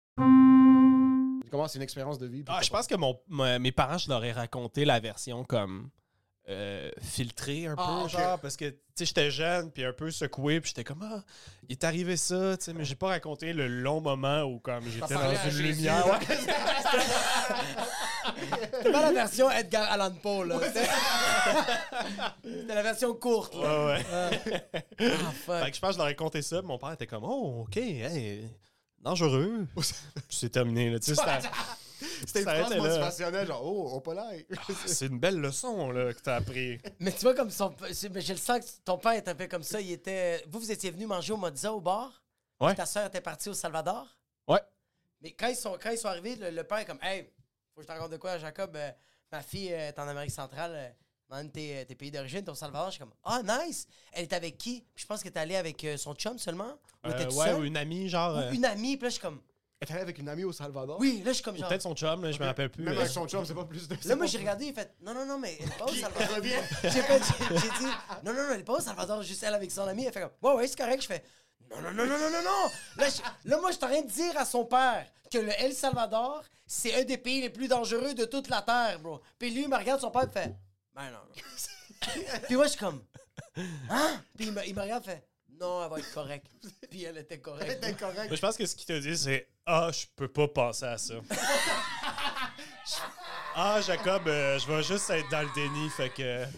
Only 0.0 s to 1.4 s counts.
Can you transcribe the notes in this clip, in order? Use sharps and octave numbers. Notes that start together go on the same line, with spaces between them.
C4